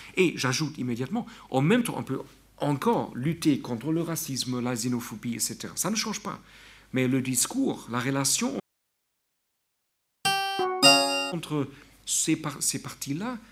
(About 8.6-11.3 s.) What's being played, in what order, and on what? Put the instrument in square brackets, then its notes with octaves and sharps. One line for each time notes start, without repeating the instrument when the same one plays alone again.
[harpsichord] G4
[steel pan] F#4
[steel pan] C#4 [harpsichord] F5 A#5 D#6